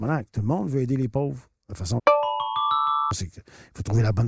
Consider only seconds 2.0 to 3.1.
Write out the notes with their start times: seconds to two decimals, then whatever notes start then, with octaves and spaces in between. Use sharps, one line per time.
2.07 D5 A5
2.23 B5
2.40 C#6
2.56 D6
2.71 E6
2.87 D6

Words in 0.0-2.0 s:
malin. Tout le monde veut aider les pauvres. De toute façon,